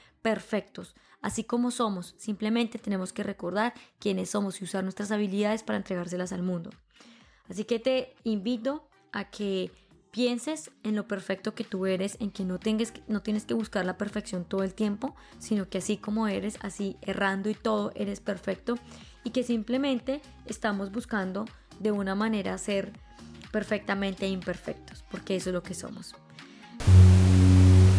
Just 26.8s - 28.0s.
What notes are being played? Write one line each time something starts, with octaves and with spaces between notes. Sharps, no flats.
F#2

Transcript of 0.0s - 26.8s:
perfectos, así como somos. Simplemente tenemos que recordar quiénes somos y usar nuestras habilidades para entregárselas al mundo. Así que te invito a que pienses en lo perfecto que tú eres, en que no, tengas, no tienes que buscar la perfección todo el tiempo, sino que así como eres, así errando y todo, eres perfecto y que simplemente estamos buscando de una manera ser perfectamente imperfectos, porque eso es lo que somos.